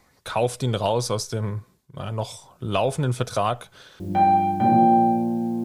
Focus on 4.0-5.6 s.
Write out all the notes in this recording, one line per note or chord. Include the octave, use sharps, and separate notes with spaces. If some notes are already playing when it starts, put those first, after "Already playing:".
Already playing: G2 F3
G5
A#2 F3 G5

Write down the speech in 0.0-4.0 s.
kauft ihn raus aus dem äh, noch laufenden Vertrag